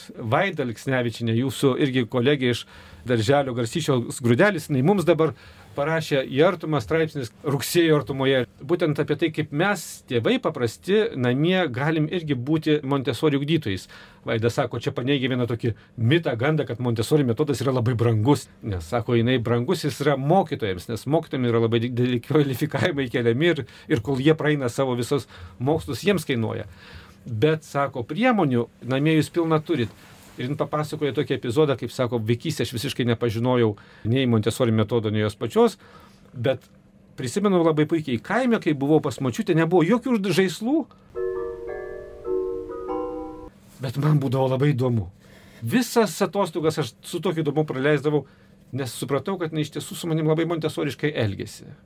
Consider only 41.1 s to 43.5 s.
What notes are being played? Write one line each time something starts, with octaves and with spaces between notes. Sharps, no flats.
F#4 A#4 D#5
E4 F4 D6
G4 G#4 D5 D#5 F#5
D#4 F#4 A#4
F4 C5 D#6
D#4 B4 G5 B5 C6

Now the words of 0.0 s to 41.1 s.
Vaida Liksnevičinė, jūsų irgi kolegė iš darželio Garsyčios grūdelis. Jis mums dabar parašė į artumą straipsnis rugsėjo artumoje. Būtent apie tai, kaip mes, tėvai paprasti, namie galim irgi būti Montesori ugdytojais. Vaida sako, čia paneigia vieną tokį mitą, gandą, kad Montesori metodas yra labai brangus. Nes, sako, jinai brangus jis yra mokytojams, nes mokytojams yra labai dideli kvalifikavimai keliami ir, ir kol jie praeina savo visos mokslus, jiems kainuoja. Bet, sako, priemonių namie jūs pilna turit. Ir jin papasakojo tokį epizodą, kaip sako, vaikystė aš visiškai nepažinojau nei Montesori metodo, nei jos pačios, bet prisimenu labai puikiai, kaime, kai buvau pas močiutę, nebuvo jokių žaislų,